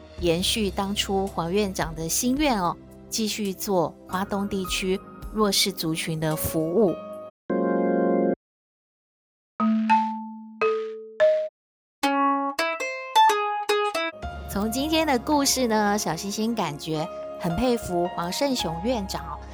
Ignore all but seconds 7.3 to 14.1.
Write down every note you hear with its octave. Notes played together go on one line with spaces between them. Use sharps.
F#3 G#3 A#3 C#4 F4 C5
A3
A5
A4
D#5
C#4
E4
C5
A5
G#4
G#4
E4